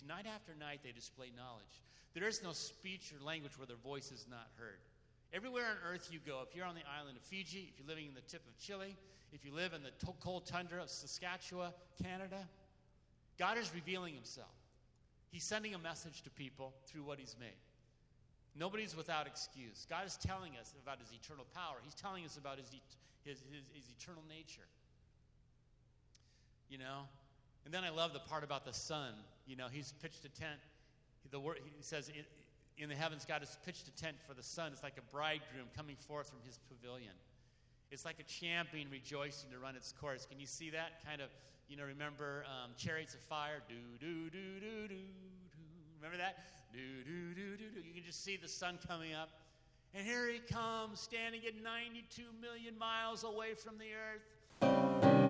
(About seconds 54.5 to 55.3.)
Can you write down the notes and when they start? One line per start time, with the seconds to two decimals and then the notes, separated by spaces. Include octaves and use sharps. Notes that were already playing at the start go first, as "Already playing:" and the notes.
54.61 C#3 G3 C4 D#5
55.02 C3 D#3 G3 C#4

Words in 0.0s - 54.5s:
Night after night they display knowledge. There is no speech or language where their voice is not heard. Everywhere on earth you go, if you're on the island of Fiji, if you're living in the tip of Chile, if you live in the cold tundra of Saskatchewan, Canada, God is revealing himself. He's sending a message to people through what he's made. Nobody's without excuse. God is telling us about his eternal power, he's telling us about his, his, his, his eternal nature. You know? And then I love the part about the sun. You know, he's pitched a tent. The word, he says, in, the heavens, God has pitched a tent for the sun. It's like a bridegroom coming forth from his pavilion. It's like a champion rejoicing to run its course. Can you see that? Kind of, you know, remember um, Chariots of Fire? Do, do, do, do, do, do. Remember that? Do, do, do, do, do. You can just see the sun coming up. And here he comes, standing at 92 million miles away from the earth,